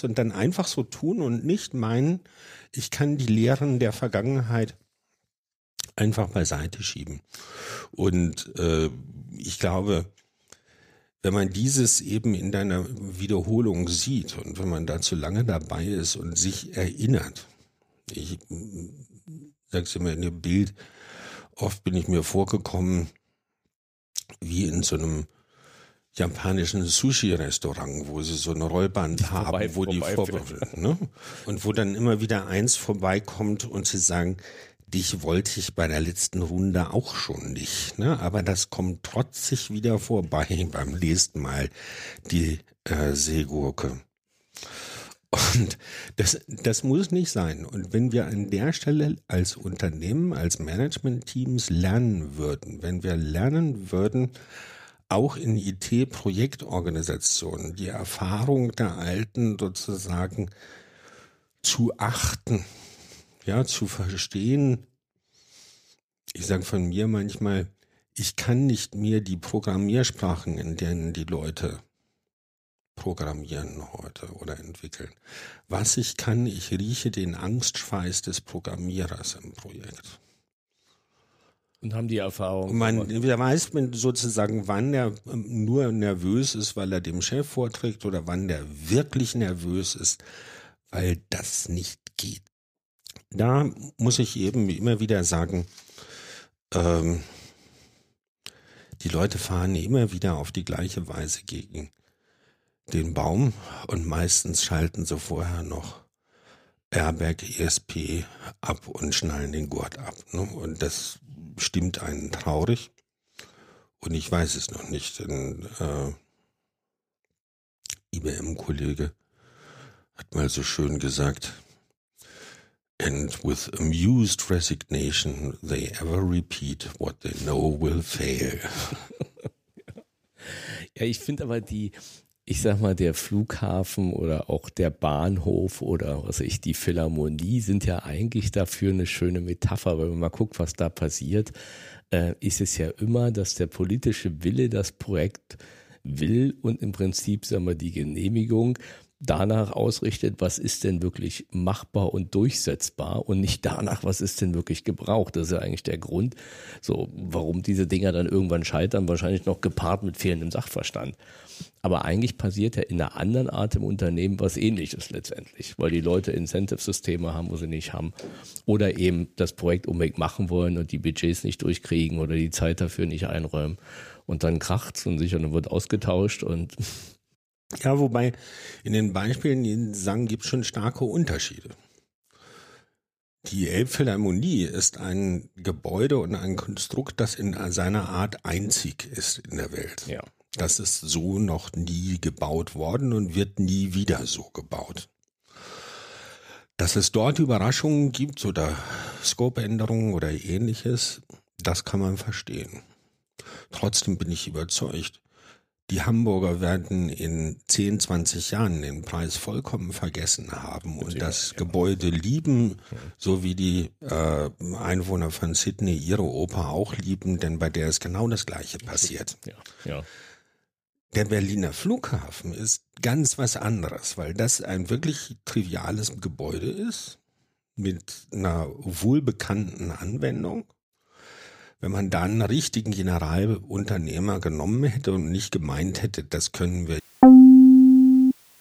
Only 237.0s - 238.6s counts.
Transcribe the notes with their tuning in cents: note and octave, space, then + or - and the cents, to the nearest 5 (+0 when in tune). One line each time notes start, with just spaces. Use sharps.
C4 -10